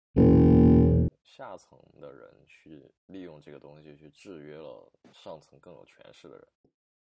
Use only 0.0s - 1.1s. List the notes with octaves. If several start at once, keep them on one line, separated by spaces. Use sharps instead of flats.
F#1 B1 E2 A#2